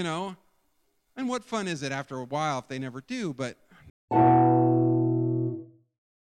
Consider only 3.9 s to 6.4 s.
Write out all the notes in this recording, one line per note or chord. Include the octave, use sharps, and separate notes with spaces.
B2 E4 B4 F#5 A5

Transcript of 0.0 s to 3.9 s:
know, and what fun is it after a while if they never do? But I'm